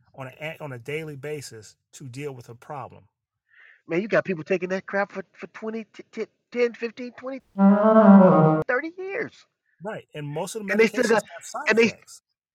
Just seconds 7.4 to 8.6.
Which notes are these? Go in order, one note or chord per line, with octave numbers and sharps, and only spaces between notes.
G3
G#3
A3
A3
G#3
G3
F#3
D#3
D#3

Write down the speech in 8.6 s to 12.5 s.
30 years. Right. And most of them And they still got and they effects.